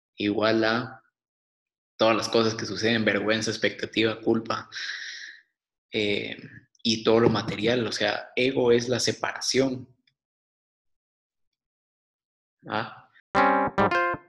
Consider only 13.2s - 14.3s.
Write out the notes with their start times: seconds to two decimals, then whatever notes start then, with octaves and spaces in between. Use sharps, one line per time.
13.35 G3 C4 C#4
13.78 G#2 G3
13.91 F4 C5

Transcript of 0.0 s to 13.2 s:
igual a todas las cosas que suceden, vergüenza, expectativa, culpa. Eh, y todo lo material, o sea, ego es la separación.